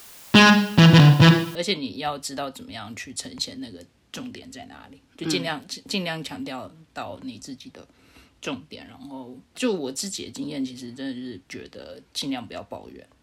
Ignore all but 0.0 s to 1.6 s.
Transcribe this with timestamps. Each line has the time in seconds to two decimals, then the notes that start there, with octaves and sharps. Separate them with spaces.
0.35 G#3
0.79 E3
0.93 E3
0.99 D3
1.21 E3